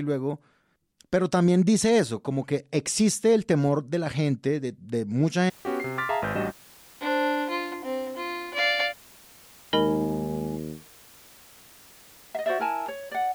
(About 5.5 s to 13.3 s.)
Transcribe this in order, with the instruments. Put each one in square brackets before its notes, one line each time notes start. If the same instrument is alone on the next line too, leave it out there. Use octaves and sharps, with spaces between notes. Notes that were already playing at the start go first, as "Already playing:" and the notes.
[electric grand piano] B3 C#4 F#4 G4
C3 C7
C6 D6 F6 A6 B6
G#4 E5 F5 A5 A#5
G#1 B4 G6
A1 G3 D4 F#4 D#5 E7
[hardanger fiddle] D4 C5
F4
C4
F4
D5 F5
[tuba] D#2 [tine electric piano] G#3 D#4 G#5 [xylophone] A#4 D#5 B5
[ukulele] D#5 E5
F#4 C5 D5 E5
E4 A#4 G#5 A5
C#5
D5 F#5